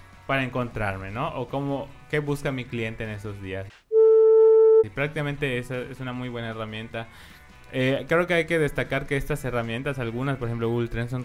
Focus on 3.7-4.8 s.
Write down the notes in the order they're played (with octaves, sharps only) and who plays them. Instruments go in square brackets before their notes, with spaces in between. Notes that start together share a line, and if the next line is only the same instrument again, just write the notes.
[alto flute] A4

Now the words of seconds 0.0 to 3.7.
para encontrarme, ¿no? O cómo, qué busca mi cliente en esos días.